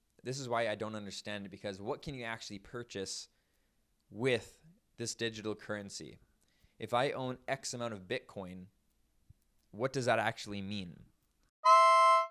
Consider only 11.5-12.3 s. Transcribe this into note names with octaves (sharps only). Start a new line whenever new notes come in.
E5 C6